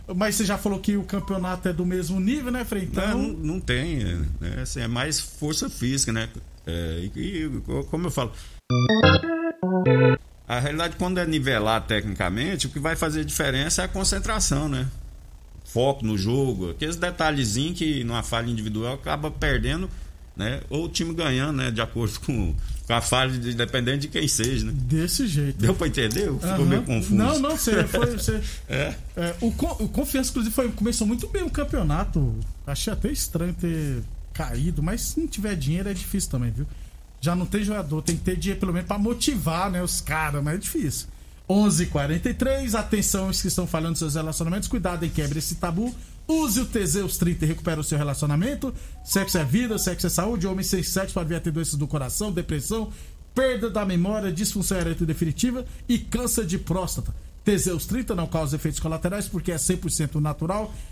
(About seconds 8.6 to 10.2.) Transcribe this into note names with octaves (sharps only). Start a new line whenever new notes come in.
B2 D6
A3 A#6
F#2 D#3 C5 E6 F6 G#6
E4
F#3
C3 A4 B4